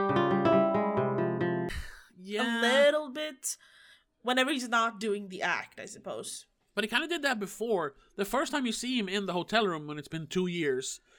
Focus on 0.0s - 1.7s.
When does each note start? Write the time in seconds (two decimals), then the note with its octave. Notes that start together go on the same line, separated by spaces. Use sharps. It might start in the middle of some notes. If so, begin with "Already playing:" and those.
Already playing: G3 G4
0.09 C#3
0.16 F4
0.31 G3
0.45 E4
0.52 G3
0.74 G#3
0.97 C3
1.18 F3
1.41 F3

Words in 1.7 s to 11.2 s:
Yeah, a little bit. Whenever he's not doing the act, I suppose. But he kind of did that before. The first time you see him in the hotel room when it's been two years,